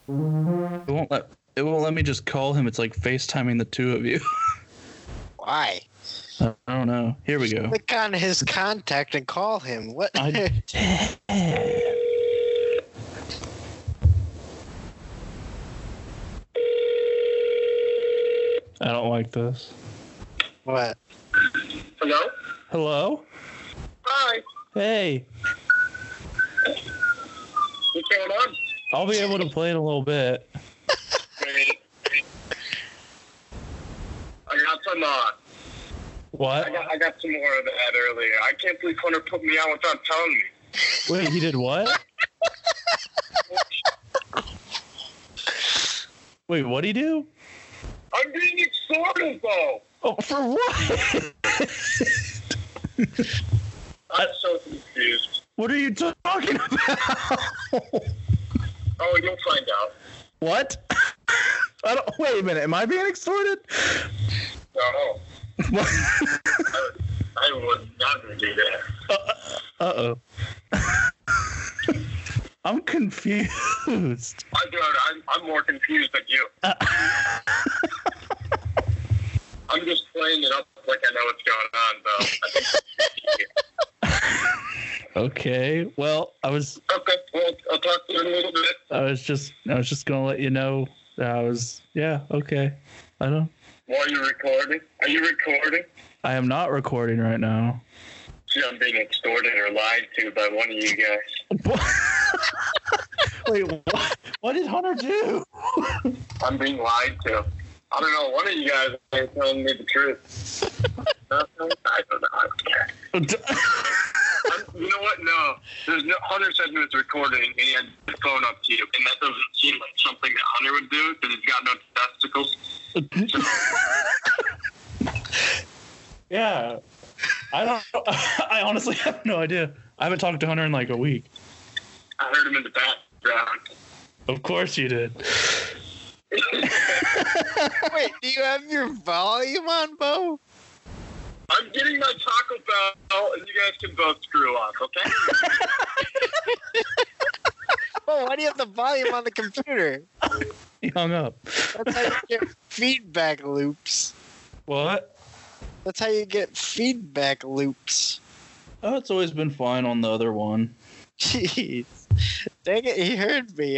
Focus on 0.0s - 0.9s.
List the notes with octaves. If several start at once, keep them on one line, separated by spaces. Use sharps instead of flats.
C#3
D#3
F3